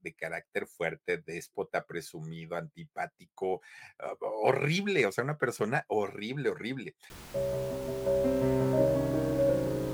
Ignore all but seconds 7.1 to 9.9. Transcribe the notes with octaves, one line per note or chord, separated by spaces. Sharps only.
C2 C#5
C2
C3
C3
C2 C#5
C4
C3
C2
D#5
D#3 C#5
C#4
D#3
D#3
C#5
F#3 C5
G#4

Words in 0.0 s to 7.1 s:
de carácter fuerte, déspota, presumido, antipático, uh, horrible, o sea, una persona horrible, horrible.